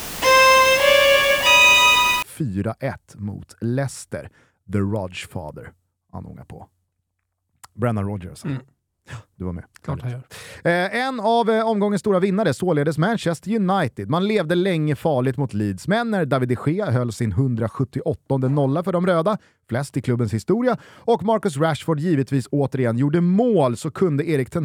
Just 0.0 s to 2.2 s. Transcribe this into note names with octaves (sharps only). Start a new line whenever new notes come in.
C5 C6
C#5 D5
B5 D#6